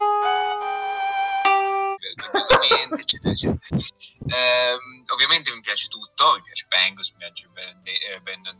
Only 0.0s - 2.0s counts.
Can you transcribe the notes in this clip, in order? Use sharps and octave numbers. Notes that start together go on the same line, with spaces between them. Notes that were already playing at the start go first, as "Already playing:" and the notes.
Already playing: G#4
F#5
G5
G4